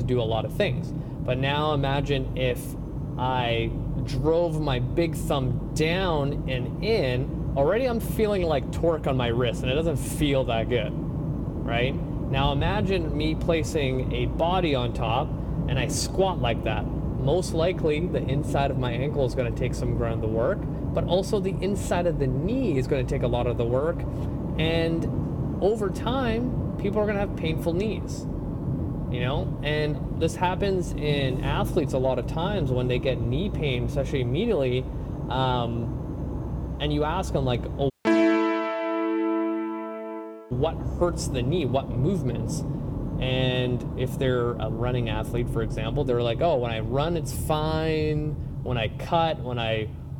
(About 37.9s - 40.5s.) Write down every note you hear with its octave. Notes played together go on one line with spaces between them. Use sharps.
A3 E4